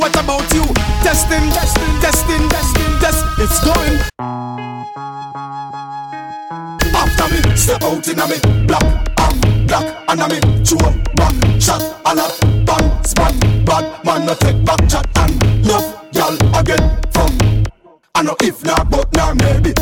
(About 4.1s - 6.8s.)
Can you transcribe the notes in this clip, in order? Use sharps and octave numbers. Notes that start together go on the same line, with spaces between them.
B2 G#5
G#4
C#3
C#3
C#3
D#4
E3